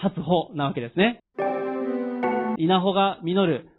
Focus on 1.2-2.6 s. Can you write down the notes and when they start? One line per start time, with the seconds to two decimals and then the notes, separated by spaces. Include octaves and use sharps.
1.38 C4 G4 D5 G5
1.81 B3
2.23 A3 F#4 B4 F#5 A5